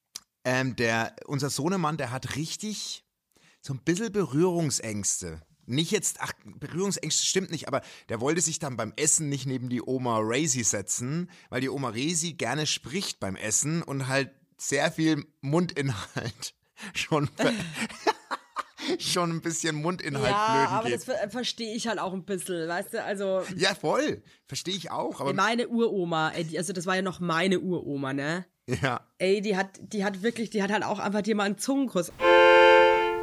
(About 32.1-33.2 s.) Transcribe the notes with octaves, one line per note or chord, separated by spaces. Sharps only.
F4 A4 C5